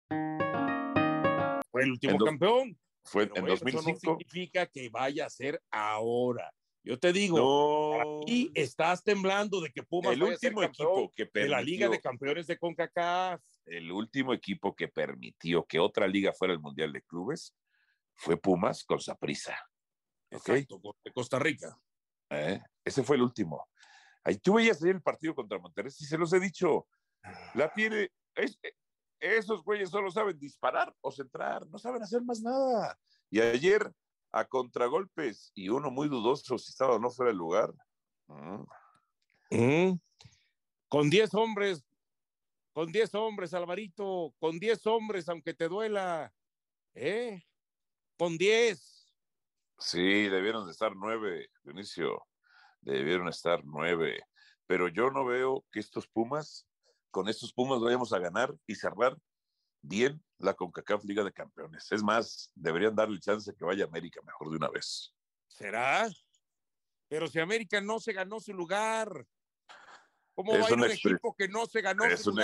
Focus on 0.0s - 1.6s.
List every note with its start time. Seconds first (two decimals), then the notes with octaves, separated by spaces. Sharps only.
0.11 D#3
0.40 C#5
0.54 A#3 C#4
0.68 D#5
0.96 D#3 D#5
1.24 C#5
1.38 A#3 C#4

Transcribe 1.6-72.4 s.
fue el último campeón. Fue Pero en bueno, Eso 2005. no significa que vaya a ser ahora. Yo te digo, No. y estás temblando de que Pumas el último equipo que de permitió, la Liga de Campeones de CONCACAF. el último equipo que permitió que otra liga fuera el Mundial de Clubes fue Pumas con Saprissa. Exacto, de Costa Rica. ¿Eh? Ese fue el último. Ahí tú veías ahí el partido contra Monterrey, si se los he dicho. La tiene. es- esos güeyes solo saben disparar o centrar, no saben hacer más nada. Y ayer, a contragolpes, y uno muy dudoso si estaba o no fuera el lugar. Mm. Mm. Con 10 hombres, con 10 hombres, Alvarito, con 10 hombres, aunque te duela, ¿eh? Con 10. Sí, debieron de estar nueve, Dionisio. Debieron estar nueve. Pero yo no veo que estos Pumas, con estos Pumas vayamos a ganar y cerrar bien la CONCACAF Liga de Campeones. Es más, deberían darle chance que vaya América mejor de una vez. ¿Será? Pero si América no se ganó su lugar, ¿cómo Es va a ir una un equipo que no se ganó es su una